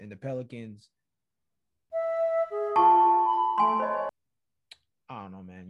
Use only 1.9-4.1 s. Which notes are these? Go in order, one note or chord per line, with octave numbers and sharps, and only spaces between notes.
E5
G#4
F4 A5 C#6
B5
A3 G#5 C6
C5 C#5 D#5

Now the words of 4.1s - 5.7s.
I don't know, man.